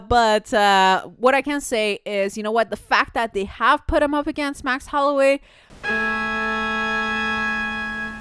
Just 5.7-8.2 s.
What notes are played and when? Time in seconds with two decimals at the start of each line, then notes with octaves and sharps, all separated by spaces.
5.84 A3 G#5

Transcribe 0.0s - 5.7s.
but uh, what I can say is, you know what? The fact that they have put him up against Max Holloway